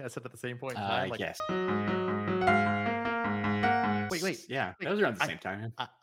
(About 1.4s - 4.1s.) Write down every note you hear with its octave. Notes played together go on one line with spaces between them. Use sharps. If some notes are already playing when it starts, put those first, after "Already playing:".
Already playing: D#5
F#3
G#2
F#3
G#2
F#3
F#5
G#2 F5
G#2
A#3
A#3
G#2
G#2
A#3 F#5
G#2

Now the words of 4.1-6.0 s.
wait, wait, Yeah. wait, that was around the I- same time.